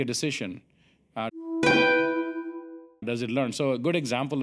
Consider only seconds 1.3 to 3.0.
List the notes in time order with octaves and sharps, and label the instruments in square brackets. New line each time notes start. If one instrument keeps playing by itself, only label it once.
[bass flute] E4
[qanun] B4 G5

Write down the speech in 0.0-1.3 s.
decision, uh,